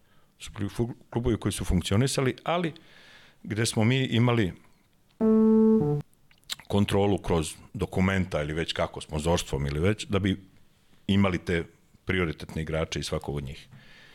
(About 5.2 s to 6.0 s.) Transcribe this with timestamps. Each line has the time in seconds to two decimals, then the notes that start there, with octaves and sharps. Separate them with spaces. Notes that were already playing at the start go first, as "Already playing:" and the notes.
5.21 A3
5.80 D3